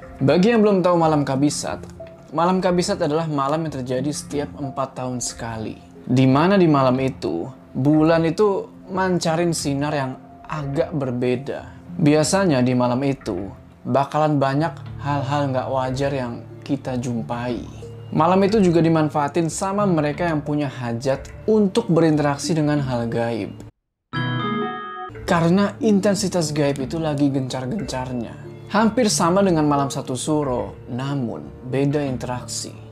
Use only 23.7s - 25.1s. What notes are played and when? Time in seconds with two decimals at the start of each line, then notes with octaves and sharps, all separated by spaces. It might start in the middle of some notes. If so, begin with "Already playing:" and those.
24.13 B2 D#3 E3 E6 G#6 G7
24.40 G#3 A#3 D#6
24.62 F#4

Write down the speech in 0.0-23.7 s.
Bagi yang belum tahu malam Kabisat, malam Kabisat adalah malam yang terjadi setiap empat tahun sekali. Di mana di malam itu, bulan itu mancarin sinar yang agak berbeda Biasanya di malam itu bakalan banyak hal-hal nggak wajar yang kita jumpai. Malam itu juga dimanfaatin sama mereka yang punya hajat untuk berinteraksi dengan hal gaib.